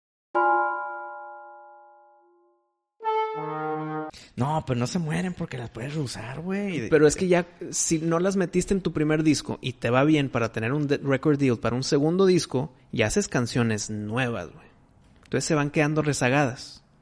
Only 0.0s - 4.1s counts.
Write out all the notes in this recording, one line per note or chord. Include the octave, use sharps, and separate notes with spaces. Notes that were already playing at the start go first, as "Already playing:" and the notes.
F4 D5 G#5 B5 C6 F6
A4
D#3
D#3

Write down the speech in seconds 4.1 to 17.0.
No, pero no se mueren porque las puedes reusar, güey. Pero es que ya, si no las metiste en tu primer disco y te va bien para tener un record deal para un segundo disco, ya haces canciones nuevas, güey. Entonces se van quedando rezagadas.